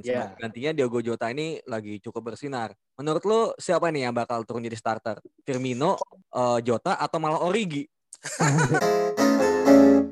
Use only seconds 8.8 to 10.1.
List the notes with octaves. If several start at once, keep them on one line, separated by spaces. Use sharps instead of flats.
F3 G#3 E4
A3 B3 C#4 D#4 F4
F2 G#2 A4
E2 C#3 G3 A3 C#4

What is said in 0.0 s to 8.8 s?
yeah. gantinya Diogo Jota ini lagi cukup bersinar. Menurut lu siapa nih yang bakal turun jadi starter? Firmino, uh, Jota atau malah Origi?